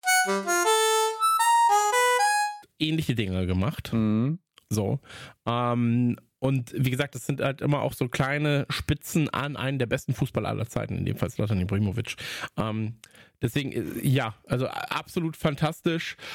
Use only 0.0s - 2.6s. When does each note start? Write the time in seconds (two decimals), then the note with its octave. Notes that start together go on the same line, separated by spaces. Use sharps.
0.06 F#5
0.27 G3
0.46 F4
0.65 A4
1.19 E6
1.39 A#5
1.69 G#4
1.92 B4
2.19 G#5